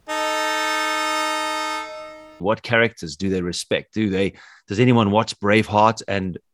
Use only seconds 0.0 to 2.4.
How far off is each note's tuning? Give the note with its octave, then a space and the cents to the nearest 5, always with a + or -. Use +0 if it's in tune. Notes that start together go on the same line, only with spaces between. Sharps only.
D#4 -5 A4 +0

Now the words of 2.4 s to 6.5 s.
What characters do they respect? Do they does anyone watch Braveheart and